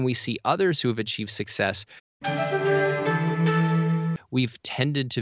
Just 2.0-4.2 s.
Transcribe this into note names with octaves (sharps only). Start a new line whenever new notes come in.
D3 G5
E5
G4
D3 G4
E3 A4
A4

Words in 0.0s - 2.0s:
we see others who have achieved success,